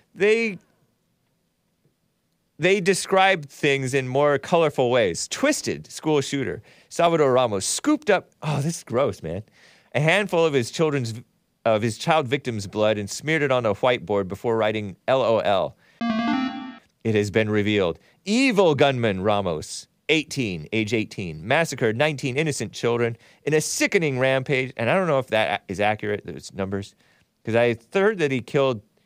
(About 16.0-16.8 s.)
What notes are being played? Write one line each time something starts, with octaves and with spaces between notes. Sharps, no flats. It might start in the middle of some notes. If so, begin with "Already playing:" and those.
A#3
A3
A#3
D4
C4